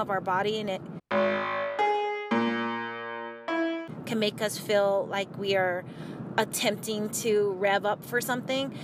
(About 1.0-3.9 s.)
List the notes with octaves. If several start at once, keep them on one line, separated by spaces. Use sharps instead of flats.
G#1
G#4
A#2
E4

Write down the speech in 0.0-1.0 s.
of our body and it